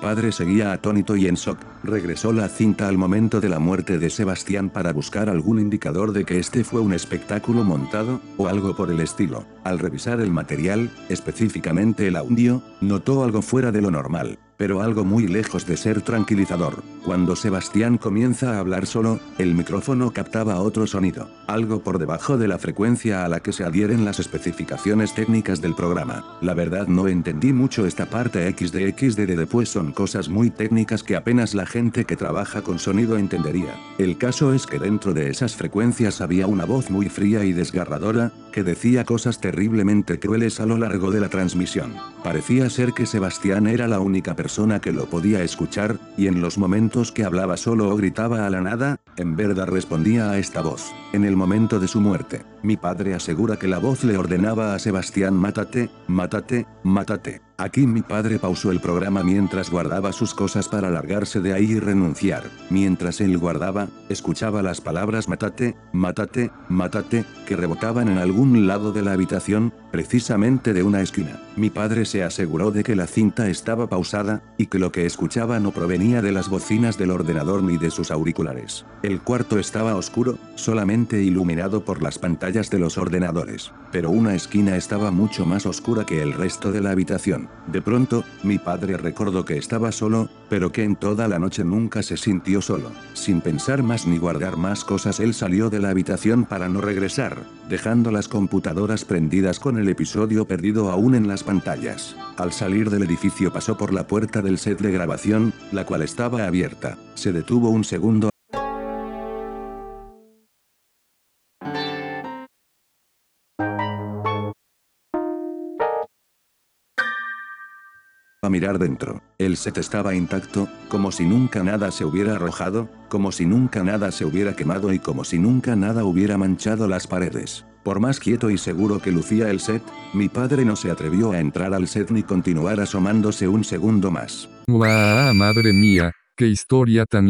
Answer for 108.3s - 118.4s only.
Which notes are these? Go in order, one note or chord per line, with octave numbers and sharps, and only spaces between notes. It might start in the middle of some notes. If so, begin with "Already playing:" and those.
D1 A3 C#4 G4 C#5
F#2 D3
C4 G4 A4
C4 A#5
G#2 D#4 G5 A#5
D5 A#5 B5
A4 A5 C#6
D#4 F4
A4 A#4 D5 D#5 F#5 G#5
D6 G6 A6 A#6